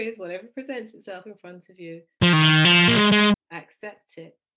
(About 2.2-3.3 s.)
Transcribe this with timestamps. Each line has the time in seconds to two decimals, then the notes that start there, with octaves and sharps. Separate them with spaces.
2.22 F3
2.33 D#3
2.65 F3
2.88 A#3
2.96 G#3
3.12 G#3